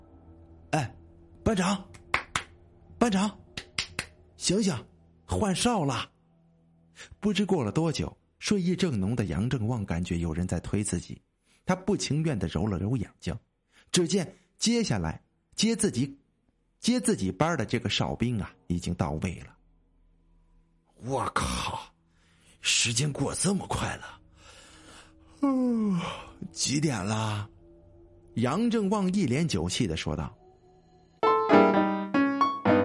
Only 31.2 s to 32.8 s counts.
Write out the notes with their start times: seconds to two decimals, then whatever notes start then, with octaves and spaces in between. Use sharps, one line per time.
31.23 A4 C6
31.49 G3 A#3 D4 E4 G#4
31.74 G3 D#4
32.14 C#4
32.41 C#6
32.65 G2 B3 D#4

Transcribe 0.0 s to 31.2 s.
哎，班长，班长，醒醒，换哨了！不知过了多久，睡意正浓的杨正旺感觉有人在推自己，他不情愿的揉了揉眼睛，只见接下来接自己。接自己班的这个哨兵啊，已经到位了。我靠，时间过这么快了！嗯，几点了？杨正旺一脸酒气的说道